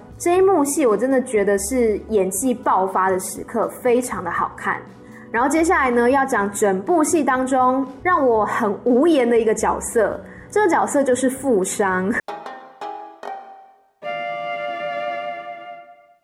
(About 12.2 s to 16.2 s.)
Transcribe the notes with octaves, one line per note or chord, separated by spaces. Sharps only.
E3 A3 D#4
C4
E4 G4 G#4
D#5 F#5 G5
D5 F5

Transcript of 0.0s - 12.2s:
这一幕戏，我真的觉得是演技爆发的时刻，非常的好看。然后接下来呢，要讲整部戏当中让我很无言的一个角色，这个角色就是富商。